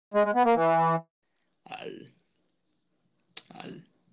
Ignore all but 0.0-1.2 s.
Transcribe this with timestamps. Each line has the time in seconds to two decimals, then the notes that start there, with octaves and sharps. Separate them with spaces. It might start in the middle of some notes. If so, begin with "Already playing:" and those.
0.14 G#3
0.25 G#3
0.35 B3
0.45 A#3
0.56 E3